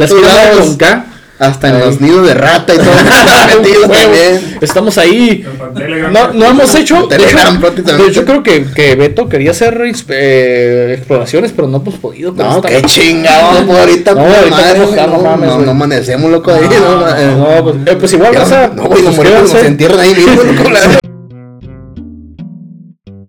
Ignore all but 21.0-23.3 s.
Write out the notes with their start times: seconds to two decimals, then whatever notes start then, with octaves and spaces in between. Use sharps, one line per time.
21.04 B2 F3
21.30 B2
21.61 G#1 F#2 C3
21.96 D#2 A#3 C#4 D4
22.39 E3 F#3 G3 A#3
23.07 G2